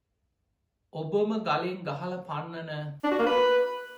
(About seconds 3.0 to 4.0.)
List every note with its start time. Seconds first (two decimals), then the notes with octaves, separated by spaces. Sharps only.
3.04 D4
3.11 F#4
3.19 A#3
3.26 B4